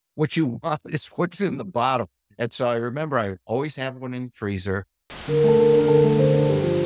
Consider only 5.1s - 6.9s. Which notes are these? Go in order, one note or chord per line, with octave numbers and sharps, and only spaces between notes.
D3 A#4
A#4
A3 A4
D3 A#4
A#4
D4
A#4
D3 A4
A3 A#4
D3 C5
D4
G2
F3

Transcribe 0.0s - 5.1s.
What you want is what's in the bottle. And so I remember I always have one in the freezer.